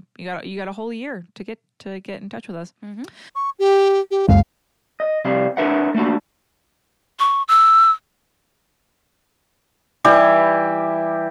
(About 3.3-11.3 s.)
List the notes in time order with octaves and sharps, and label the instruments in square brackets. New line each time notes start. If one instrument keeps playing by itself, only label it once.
[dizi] C#6
G4
G4
[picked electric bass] C#2 F#2 G#3 [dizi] F5
[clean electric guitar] D#5
C3 G3 F5
D4 A#4 B4 E5 F#5
A3 A#3 D4 F#4
[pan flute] C#6
E6
[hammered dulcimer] E3 G3 E4 G4